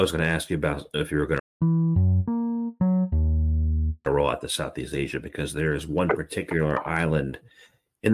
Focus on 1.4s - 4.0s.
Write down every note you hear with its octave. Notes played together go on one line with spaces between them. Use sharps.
E3
F#2
A#3
F#3
D#2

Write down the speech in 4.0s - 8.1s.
to roll out to Southeast Asia because there is one particular island in